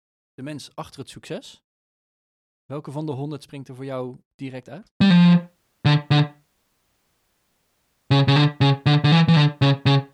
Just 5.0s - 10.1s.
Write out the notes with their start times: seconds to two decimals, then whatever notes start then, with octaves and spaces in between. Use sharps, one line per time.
5.01 G3
5.10 F3
5.85 D3
6.11 D3
8.11 C#3
8.28 C#3
8.36 D3
8.61 C#3
8.86 D3
9.04 D3
9.12 E3
9.28 E3
9.36 D3
9.62 C#3
9.86 C#3